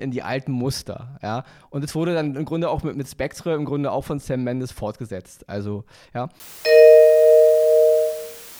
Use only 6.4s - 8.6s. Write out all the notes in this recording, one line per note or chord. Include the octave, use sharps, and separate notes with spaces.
A#4 D#5